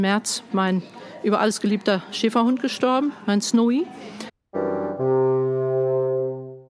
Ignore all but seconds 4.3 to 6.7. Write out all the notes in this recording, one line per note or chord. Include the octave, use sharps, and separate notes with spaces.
F#2 E3 G3 D4
C3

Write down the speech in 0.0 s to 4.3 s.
März mein über alles geliebter Schäferhund gestorben, mein Snowy.